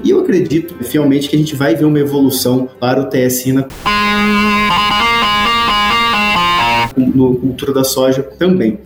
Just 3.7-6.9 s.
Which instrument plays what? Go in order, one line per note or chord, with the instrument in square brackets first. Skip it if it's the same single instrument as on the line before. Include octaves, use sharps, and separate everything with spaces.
[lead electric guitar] G#3
F3
G#3
G#3
A#3
G#3
A#3
G#3
A#3
G#3
F3
A#2